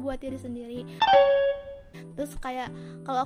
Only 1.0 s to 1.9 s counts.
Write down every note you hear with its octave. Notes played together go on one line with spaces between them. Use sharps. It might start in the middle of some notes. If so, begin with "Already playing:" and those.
A5
G5
C#5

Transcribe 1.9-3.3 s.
Terus kayak kalau